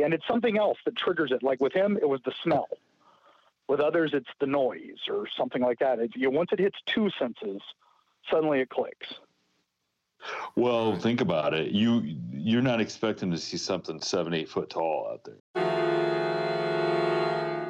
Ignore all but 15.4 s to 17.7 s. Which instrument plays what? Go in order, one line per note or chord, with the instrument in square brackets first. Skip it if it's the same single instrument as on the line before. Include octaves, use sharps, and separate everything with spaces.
[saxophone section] D#3 F3 A3 F4 F#4 G#4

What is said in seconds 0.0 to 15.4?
And it's something else that triggers it. Like with him, it was the smell. With others, it's the noise or something like that. It, you know, once it hits two senses, suddenly it clicks. Well, think about it. You you're not expecting to see something seven eight foot tall out there.